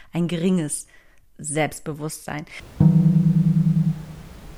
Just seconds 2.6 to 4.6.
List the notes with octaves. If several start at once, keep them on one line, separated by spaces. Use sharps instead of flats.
D#3 E3 F#3